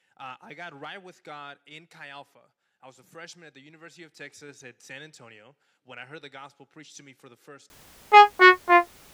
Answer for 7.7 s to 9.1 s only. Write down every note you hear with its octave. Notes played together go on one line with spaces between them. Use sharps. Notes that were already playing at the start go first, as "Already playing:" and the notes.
G#4
F#4
F4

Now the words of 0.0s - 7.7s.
uh, I got right with God in Chi Alpha. I was a freshman at the University of Texas at San Antonio when I heard the gospel preached to me for the first